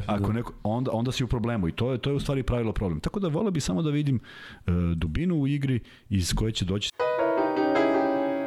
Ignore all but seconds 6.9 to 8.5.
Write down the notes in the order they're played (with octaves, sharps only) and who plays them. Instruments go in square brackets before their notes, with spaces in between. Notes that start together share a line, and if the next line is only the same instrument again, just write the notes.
[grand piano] B4 D#5
[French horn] E4 [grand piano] A#4 C#5
[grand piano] D#4 G4
[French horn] C#4 [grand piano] D#4 G4
[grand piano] E4 G#4
D#4 G4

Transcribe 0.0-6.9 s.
Ako neko, onda, onda si u problemu i to je, to je u stvari pravilo problem. Tako da vole bi samo da vidim uh, dubinu u igri iz koje će doći